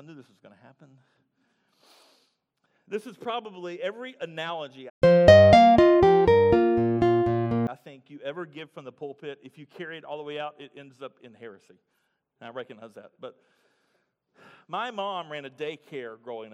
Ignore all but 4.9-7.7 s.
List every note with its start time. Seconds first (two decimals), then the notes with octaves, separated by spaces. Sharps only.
5.03 F3 C5
5.28 G2 D#5
5.53 A#3 F5
5.78 F4 D#5
6.03 F3 G4
6.28 G2 A#4
6.52 A#3 F4
6.77 A#2
7.02 F4
7.26 A#2
7.51 A#3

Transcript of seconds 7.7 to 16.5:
I think you ever give from the pulpit. If you carry it all the way out, it ends up in heresy. And I recognize that. But my mom ran a daycare growing